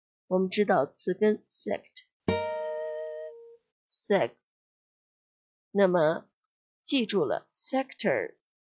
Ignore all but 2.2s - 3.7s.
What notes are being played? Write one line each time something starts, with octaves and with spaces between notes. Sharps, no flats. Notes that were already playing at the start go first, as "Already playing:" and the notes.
A#4 D#5